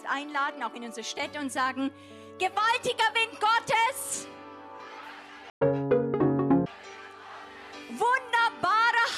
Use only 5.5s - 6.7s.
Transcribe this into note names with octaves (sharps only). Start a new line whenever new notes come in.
C#3 A#4 C#5
A#3 G#4 B4
G#4
C#3 D#4 F#4
F#4
F3 C#4 F4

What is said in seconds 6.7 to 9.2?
wunderbarer